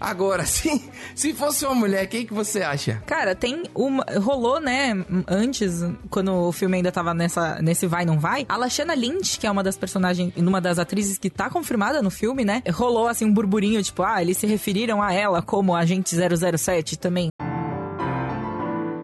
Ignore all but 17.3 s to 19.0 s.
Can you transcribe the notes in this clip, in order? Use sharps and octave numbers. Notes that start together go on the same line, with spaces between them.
F1 E2 D3 A3 A5
G2 D3 G3
C2 C3 F3 C4 F4 B5
G2 F3 A3 A5
B5
A2 E3 B3 D4 B5